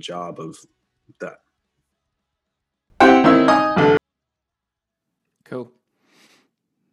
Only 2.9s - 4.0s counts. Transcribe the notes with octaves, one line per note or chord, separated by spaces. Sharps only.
C4 E4 G4 C5 F#5 G5
D#3 C4 C#4 D#4 E4 E6
D#4 D#5 G#5 D#6
A1 D3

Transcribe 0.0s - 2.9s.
job of that.